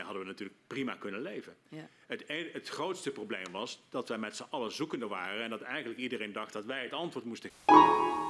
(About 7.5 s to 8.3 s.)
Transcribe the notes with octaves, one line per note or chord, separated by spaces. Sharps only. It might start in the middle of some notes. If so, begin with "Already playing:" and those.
G#5 A#5 B5 C#6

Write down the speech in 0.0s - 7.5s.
hadden we natuurlijk prima kunnen leven. Ja. Het, het, grootste probleem was dat wij met z'n allen zoekende waren en dat eigenlijk iedereen dacht dat wij het antwoord moesten